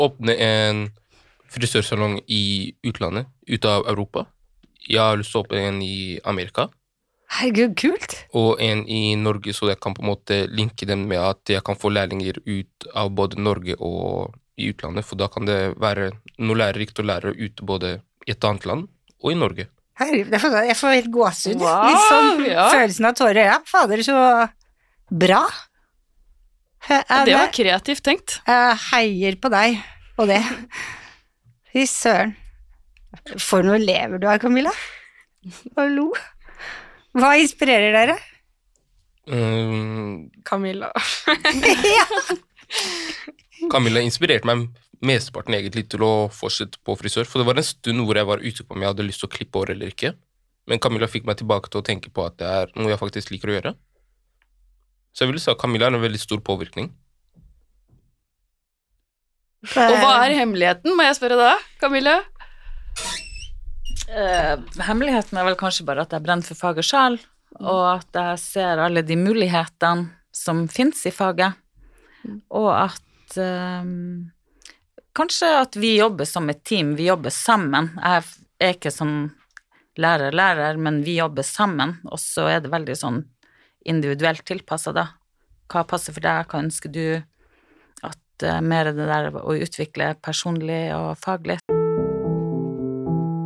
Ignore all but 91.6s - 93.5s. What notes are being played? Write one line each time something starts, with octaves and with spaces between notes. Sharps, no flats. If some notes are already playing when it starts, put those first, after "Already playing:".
E3 A4
C2
E3
C3
C3
E3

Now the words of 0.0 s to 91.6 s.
å åpne en frisørsalong i utlandet, ut av Europa. Jeg har lyst til å åpne en i Amerika. Herregud, kult. og en i Norge, så jeg kan på en måte linke dem med at jeg kan få lærlinger ut av både Norge og i utlandet, for da kan det være noe lærerikt å lære ute både i et annet land og i Norge. Herregud, jeg får, jeg får helt gåsehud. Wow, Litt sånn ja. følelsen av tårer i øya. Fader, så bra. Ja, det var kreativt tenkt. jeg heier på deg og det. Fy søren. For noen elever du har, Camilla. Hallo. Hva inspirerer dere? Um, Camilla. ja. Camilla inspirerte meg mesteparten egentlig til å fortsette på frisør, for det var en stund hvor jeg var usikker på om jeg hadde lyst til å klippe hår eller ikke, men Camilla fikk meg tilbake til å tenke på at det er noe jeg faktisk liker å gjøre. Så jeg ville si at Camilla er en veldig stor påvirkning. Og hva er hemmeligheten, må jeg spørre da, Camilla? Eh, hemmeligheten er vel kanskje bare at jeg brenner for faget sjøl, og at jeg ser alle de mulighetene som fins i faget, og at uh, Kanskje at vi jobber som et team, vi jobber sammen. Jeg er ikke sånn lærer-lærer, men vi jobber sammen, og så er det veldig sånn individuelt tilpassa, da. Hva passer for deg, hva ønsker du? Eh, mer det der å utvikle personlig og faglig